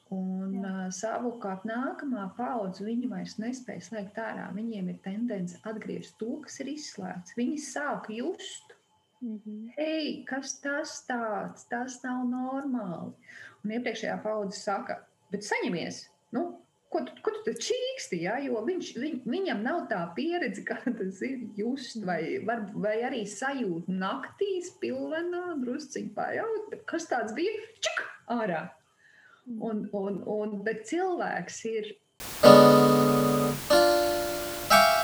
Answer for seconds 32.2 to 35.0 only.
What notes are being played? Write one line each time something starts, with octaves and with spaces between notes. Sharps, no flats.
D3 G#3 B3 C#4 D4
D4 F4
E5 F5 G5 G#5 C#6 D6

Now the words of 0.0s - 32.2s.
Un uh, savukārt nākamā paudze viņi vairs nespēja slēgt ārā. Viņiem ir tendence atgriezt to, kas ir izslēgts. Viņi sāk just. Mm -hmm. Hei, kas tas tāds? Tas nav normāli. Un iepriekšējā paudze saka, bet saņemies. Ko ko tu tur čīksti, ja? jo viņš, viņ, viņam nav tā pieredze, kā tas ir just, vai, var, vai arī sajūta naktīs, pilvenā, drusciņā pajaut, kas tāds bija, čik, ārā. Un, un, un, bet cilvēks ir